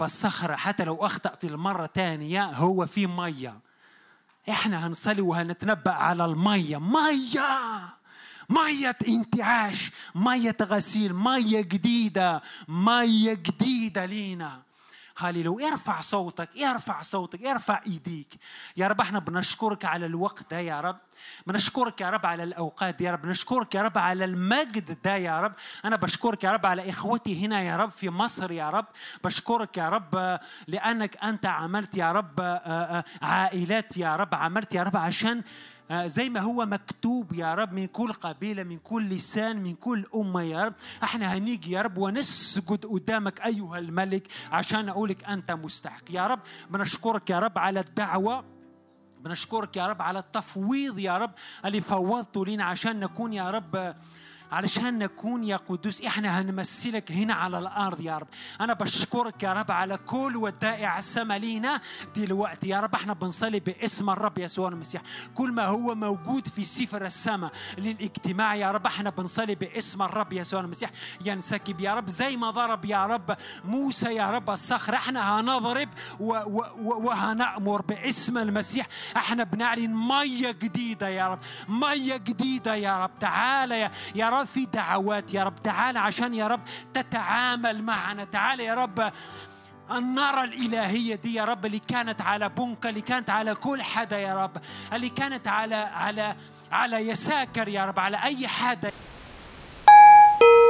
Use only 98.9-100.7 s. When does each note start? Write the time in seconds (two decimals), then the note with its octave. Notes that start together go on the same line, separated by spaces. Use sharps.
99.88 G#5
100.41 A#4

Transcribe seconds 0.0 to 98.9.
الصخرة حتى لو أخطأ في المرة الثانية هو في مية. إحنا هنصلي وهنتنبأ على المية. مية! مية انتعاش مية غسيل مية جديدة مية جديدة لينا. هللويا ارفع صوتك ارفع صوتك ارفع ايديك. يا رب إحنا بنشكرك على الوقت ده يا رب. بنشكرك يا رب على الاوقات دي يا رب. بنشكرك يا رب على المجد ده يا رب. أنا بشكرك يا رب على اخوتي هنا يا رب في مصر يا رب. بشكرك يا رب آه، لانك انت عملت يا رب آه، آه، عائلات يا رب. عملت يا رب عشان زي ما هو مكتوب يا رب من كل قبيلة من كل لسان من كل أمة يا رب. إحنا هنيجي يا رب ونسجد قدامك أيها الملك عشان اقولك أنت مستحق. يا رب بنشكرك يا رب على الدعوة بنشكرك يا رب على التفويض يا رب اللي فوضته لنا عشان نكون يا رب علشان نكون يا قدوس إحنا هنمثلك هنا على الأرض يا رب. أنا بشكرك يا رب على كل ودائع السماء لينا دلوقتي. يا رب إحنا بنصلي باسم الرب يسوع المسيح. كل ما هو موجود في سفر السماء للاجتماع يا رب إحنا بنصلي باسم الرب يسوع المسيح. ينسكب يا رب زي ما ضرب يا رب موسى يا رب الصخر. إحنا هنضرب و- و- و- وهنأمر باسم المسيح. إحنا بنعلن مية جديدة يا رب. مية جديدة يا رب. تعالى يا, يا رب في دعوات يا رب. تعالى عشان يا رب تتعامل معنا. تعالى يا رب النار الإلهية دي يا رب اللي كانت على بنكة اللي كانت على كل حدا يا رب اللي كانت على على على يساكر يا رب على أي حدا